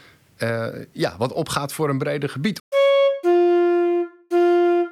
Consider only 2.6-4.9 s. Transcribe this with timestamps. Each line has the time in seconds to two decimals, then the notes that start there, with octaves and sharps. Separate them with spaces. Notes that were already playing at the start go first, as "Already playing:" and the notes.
2.72 C#5
3.23 F4
4.31 F4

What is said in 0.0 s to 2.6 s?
uh, ja, wat opgaat voor een breder gebied?